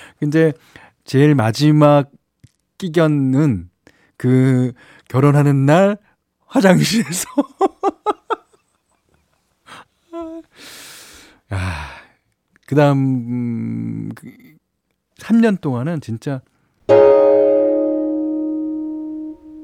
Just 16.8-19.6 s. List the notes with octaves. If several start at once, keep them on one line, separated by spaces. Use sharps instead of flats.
D#4 F4 G4 G#4 C#5 D#5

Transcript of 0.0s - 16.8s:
근데 제일 마지막 끼견은 그 결혼하는 날 화장실에서 아, 그다음 음, 3년 동안은 진짜